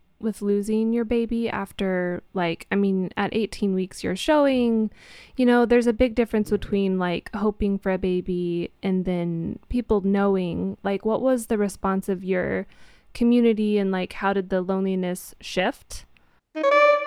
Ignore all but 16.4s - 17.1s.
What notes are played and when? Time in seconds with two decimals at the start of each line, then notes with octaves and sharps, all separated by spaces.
16.56 D#4
16.63 C#5
16.71 D5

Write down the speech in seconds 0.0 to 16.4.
with losing your baby after like I mean at 18 weeks you're showing you know there's a big difference between like hoping for a baby and then people knowing like what was the response of your community and like how did the loneliness shift?